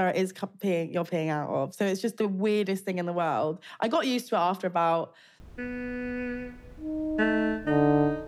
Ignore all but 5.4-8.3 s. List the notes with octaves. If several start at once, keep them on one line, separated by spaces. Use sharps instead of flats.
B3
D#4
A3
D3 D#4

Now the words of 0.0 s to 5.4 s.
where it is peeing, you're peeing out of. So it's just the weirdest thing in the world. I got used to it after about